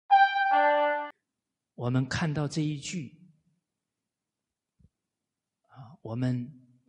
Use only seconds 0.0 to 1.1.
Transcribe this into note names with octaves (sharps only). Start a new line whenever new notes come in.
G5
D4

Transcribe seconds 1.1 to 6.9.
我们看到这一句啊，我们